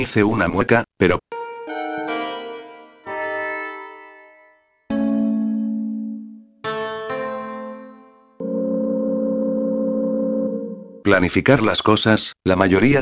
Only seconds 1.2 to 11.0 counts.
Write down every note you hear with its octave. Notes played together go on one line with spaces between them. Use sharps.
A#4
D#4 A4 F#5 G5
C3 A#3 A#4 B5
D#4 G4 A4 D#5 B5
A3 C#4
A3
C4
F#3 G#3 A3 C#4 A#4 C5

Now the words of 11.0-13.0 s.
planificar las cosas, la mayoría